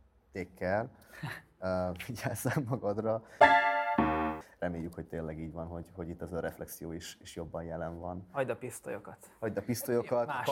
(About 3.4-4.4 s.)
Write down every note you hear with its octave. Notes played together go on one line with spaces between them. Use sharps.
D5 F5 A5 G#6 A6 B6
D#2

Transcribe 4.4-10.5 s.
Reméljük, hogy tényleg így van, hogy, hogy itt az önreflexió is, is jobban jelen van. Hagyd a pisztolyokat. Hagyd a pisztolyokat, Másra.